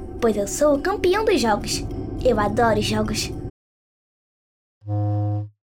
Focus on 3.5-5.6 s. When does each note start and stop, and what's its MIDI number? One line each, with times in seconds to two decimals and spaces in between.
4.84 5.41 44